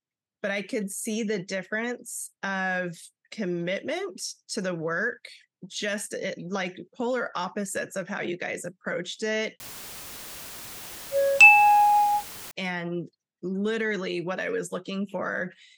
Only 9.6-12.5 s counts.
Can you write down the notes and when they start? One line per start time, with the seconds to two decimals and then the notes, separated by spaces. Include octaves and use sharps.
11.12 C#5
11.41 G#5 E7